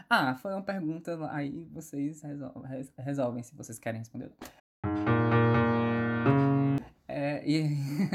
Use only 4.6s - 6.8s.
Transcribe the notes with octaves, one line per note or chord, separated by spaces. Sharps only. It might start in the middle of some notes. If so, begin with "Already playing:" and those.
G#2
A#2
A#2
A#2
C#3